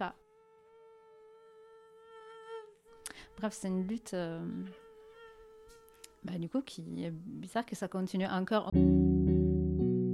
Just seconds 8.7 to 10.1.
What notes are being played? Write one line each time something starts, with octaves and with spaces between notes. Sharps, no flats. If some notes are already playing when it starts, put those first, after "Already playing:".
D#2 D#3 F#3 C#4 F#4
D#2 D#3 F#3 C#4 F#4
B2 F#3 B3 F#4